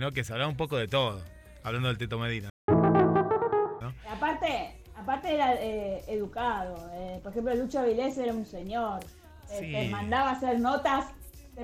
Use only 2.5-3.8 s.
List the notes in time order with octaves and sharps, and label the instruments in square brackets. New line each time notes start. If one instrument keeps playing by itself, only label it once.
[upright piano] G#2 E3 A3 [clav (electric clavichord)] G#4
[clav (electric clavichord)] G4
G4
F#4
G4
A4
A#4
G#4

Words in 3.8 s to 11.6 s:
¿no? Y Aparte, aparte era eh, educado. eh, por ejemplo, Lucho Avilés era un señor. Eh, Sí. Te mandaba hacer notas, te